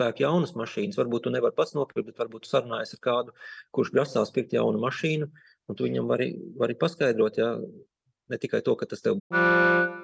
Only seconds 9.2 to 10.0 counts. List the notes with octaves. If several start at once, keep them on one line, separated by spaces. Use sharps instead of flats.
F3 G3 F#6